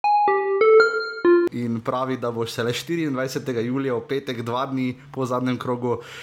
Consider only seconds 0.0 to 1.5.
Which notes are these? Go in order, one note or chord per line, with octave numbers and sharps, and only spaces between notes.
G#5
G4
A4
F6
F4